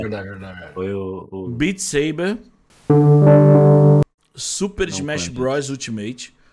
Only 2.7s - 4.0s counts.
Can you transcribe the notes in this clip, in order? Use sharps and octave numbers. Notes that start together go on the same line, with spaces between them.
D3
G3 D4
D3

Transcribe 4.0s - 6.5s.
Super Não Smash. Bros Ultimate,